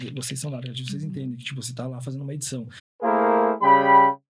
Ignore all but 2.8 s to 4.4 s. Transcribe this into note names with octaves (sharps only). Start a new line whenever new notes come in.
A3 A#3 E4 G#4 A#4 C5
C#3 G3 G5 B5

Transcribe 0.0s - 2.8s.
vocês são da área criativa, vocês entendem que, tipo, você tá lá fazendo uma edição.